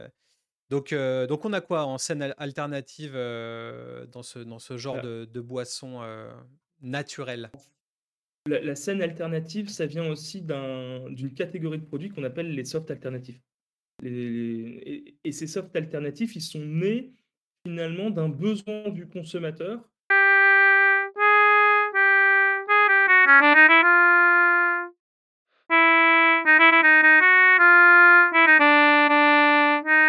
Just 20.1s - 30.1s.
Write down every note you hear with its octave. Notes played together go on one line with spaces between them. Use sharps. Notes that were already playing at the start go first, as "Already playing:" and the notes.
Already playing: G4
G#4
G4
G#4
G4
F#4
C#4
D4
D#4
E4
F4
E4
D#4
E4
E4
D#4
D#4
F#4
F4
E4
D#4
D4
D4
D#4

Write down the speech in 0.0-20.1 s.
donc, donc, on a quoi en scène alternative dans, ce, dans ce genre de, de boisson naturelle la, scène alternative, ça vient aussi d'une catégorie de produits qu'on appelle les softs alternatifs. et, ces softs alternatifs, ils sont nés finalement d'un besoin du consommateur